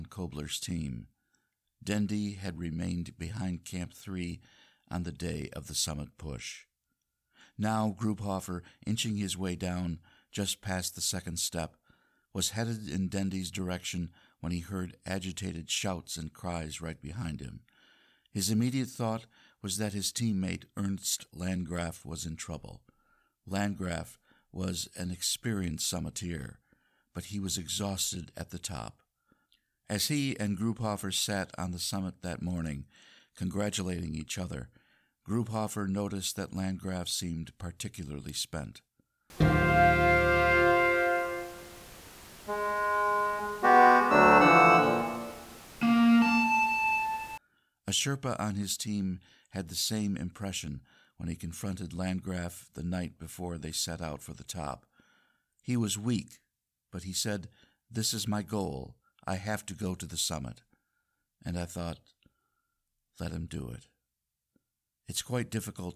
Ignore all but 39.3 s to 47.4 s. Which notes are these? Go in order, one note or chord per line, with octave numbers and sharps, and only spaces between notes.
D1 D#3 F4 G4 C5 F5
G#3
G#3 B3 F#4 G4
D2 F#3 A3 D4 E6
D3 E3 F3 F#5 E6
A#2
A#3
A5